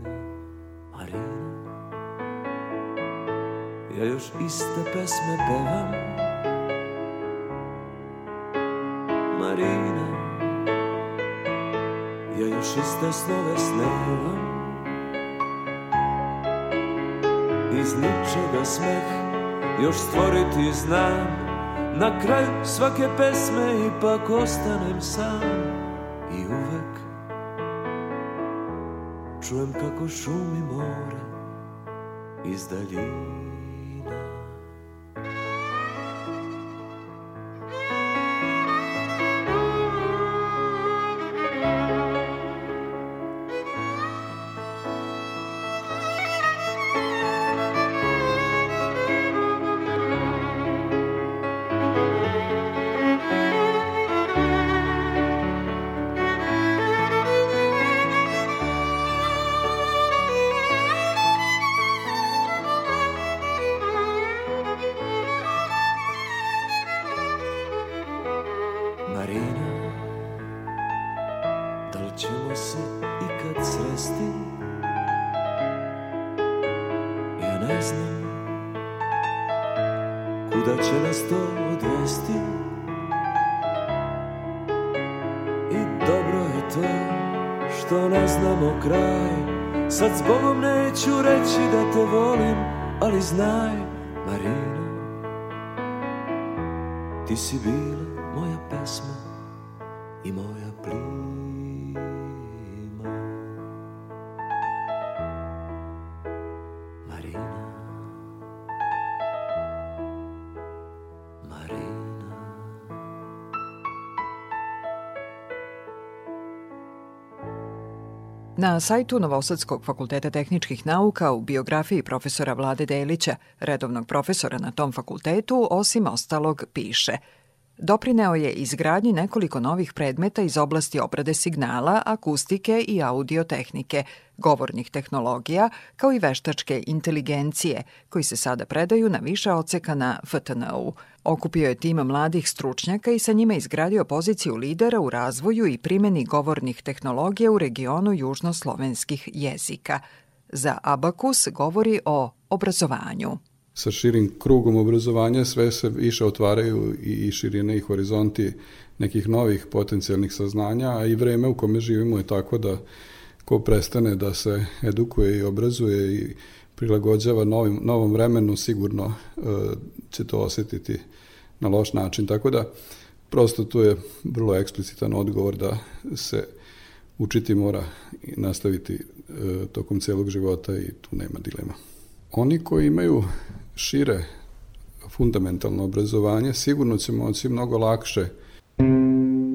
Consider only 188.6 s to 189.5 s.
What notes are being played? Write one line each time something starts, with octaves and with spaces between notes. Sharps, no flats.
C3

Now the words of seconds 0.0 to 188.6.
Marina Ja još iste pesme pevam. Marina Ja još iste snove snevam. Iz ničega smeh još stvoriti znam. Na kraju svake pesme ipak ostanem sam čujem kako šumi more iz daljine znaj, Marina Ti si bila moja pesma i moja plima Na sajtu Novosadskog fakulteta tehničkih nauka u biografiji profesora Vlade Delića, redovnog profesora na tom fakultetu, osim ostalog piše– Doprineo je izgradnji nekoliko novih predmeta iz oblasti obrade signala, akustike i audiotehnike, govornih tehnologija, kao i veštačke inteligencije, koji se sada predaju na više oceka na FTNU. Okupio je tima mladih stručnjaka i sa njima izgradio poziciju lidera u razvoju i primeni govornih tehnologija u regionu južnoslovenskih jezika. Za Abakus govori o obrazovanju. Sa širim krugom obrazovanja sve se više otvaraju i širine i horizonti nekih novih potencijalnih saznanja, a i vreme u kome živimo je tako da ko prestane da se edukuje i obrazuje i prilagođava novim, novom vremenu, sigurno e, će to osetiti na loš način. Tako da, prosto tu je vrlo eksplicitan odgovor da se učiti mora nastaviti e, tokom celog života i tu nema dilema. Oni koji imaju šire fundamentalno obrazovanje, sigurno će moći mnogo lakše